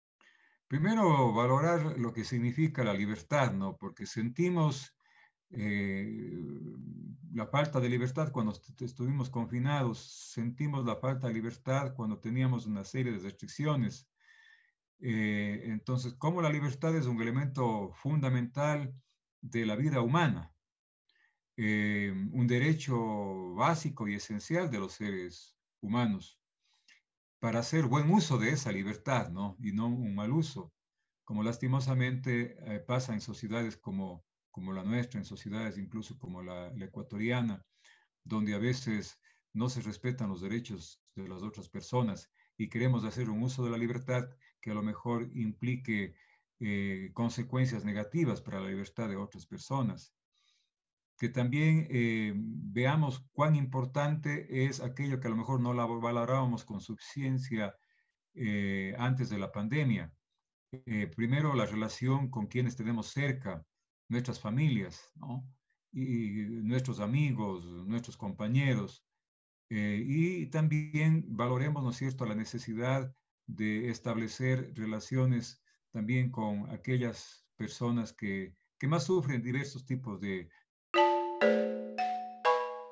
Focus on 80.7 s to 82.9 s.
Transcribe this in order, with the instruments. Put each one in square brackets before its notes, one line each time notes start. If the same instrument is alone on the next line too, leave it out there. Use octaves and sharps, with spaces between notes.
[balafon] F4 D5 A5
A3 G#4 B4 C5 D5
F#5
B4 D#5 G#5 B5 C#6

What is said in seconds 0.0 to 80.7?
Primero, valorar lo que significa la libertad, ¿no? Porque sentimos eh, la falta de libertad cuando estuvimos confinados, sentimos la falta de libertad cuando teníamos una serie de restricciones. Eh, entonces, ¿cómo la libertad es un elemento fundamental de la vida humana, eh, un derecho básico y esencial de los seres humanos para hacer buen uso de esa libertad, ¿no? Y no un mal uso, como lastimosamente eh, pasa en sociedades como, como la nuestra, en sociedades incluso como la, ecuatoriana, donde a veces no se respetan los derechos de las otras personas y queremos hacer un uso de la libertad que a lo mejor implique eh, consecuencias negativas para la libertad de otras personas que también eh, veamos cuán importante es aquello que a lo mejor no la valorábamos con suficiencia eh, antes de la pandemia. Eh, primero, la relación con quienes tenemos cerca, nuestras familias, ¿no? y nuestros amigos, nuestros compañeros. y también valoremos, ¿no es cierto?, la necesidad de establecer relaciones también con aquellas personas que que más sufren diversos tipos de,